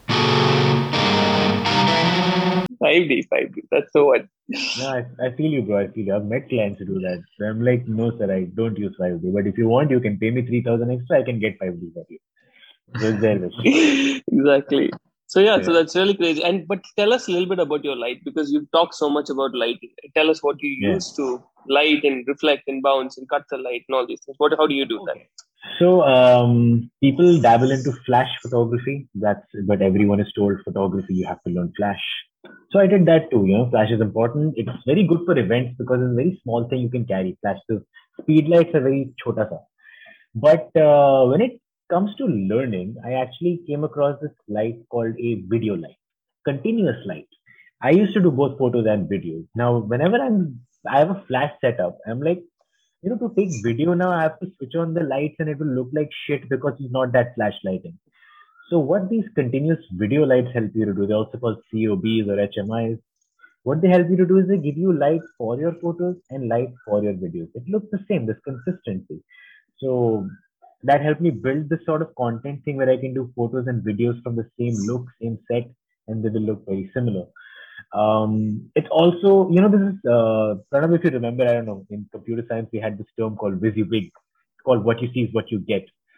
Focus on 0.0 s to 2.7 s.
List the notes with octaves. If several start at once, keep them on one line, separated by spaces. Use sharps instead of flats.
A#2 C#3 A#3 F#4 G#4 A4
G2 G#3 A#3 D#4
C3 G3 D#4 G4 F5 A#5
A3 E4 B4 E5
F3 F#3